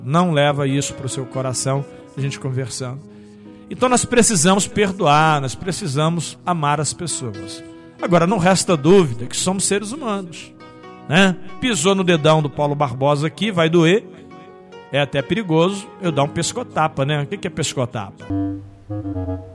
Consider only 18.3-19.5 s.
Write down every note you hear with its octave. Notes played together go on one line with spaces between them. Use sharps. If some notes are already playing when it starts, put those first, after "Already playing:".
Already playing: G2
G#2
G2
F#2
F#2